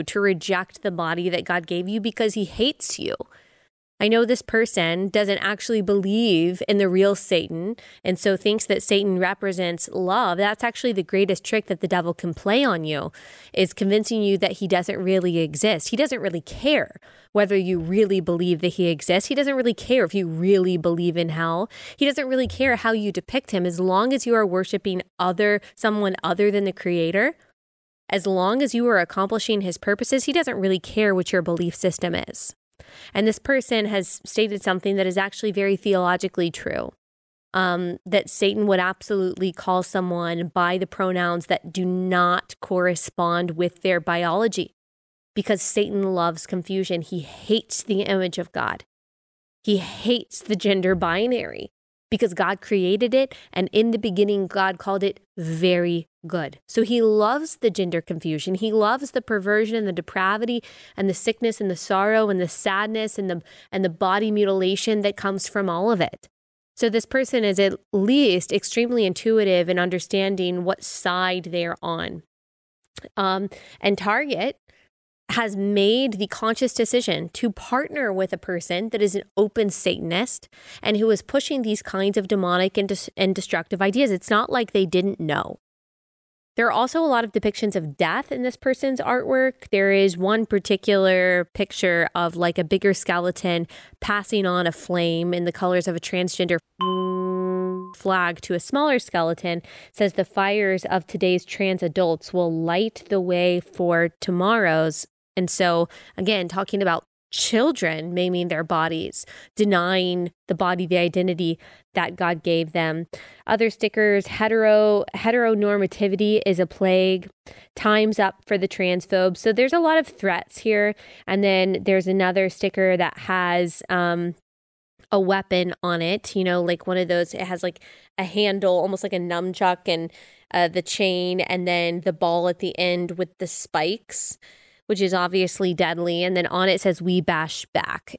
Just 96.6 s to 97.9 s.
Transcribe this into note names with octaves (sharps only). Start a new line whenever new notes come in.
F#3 C6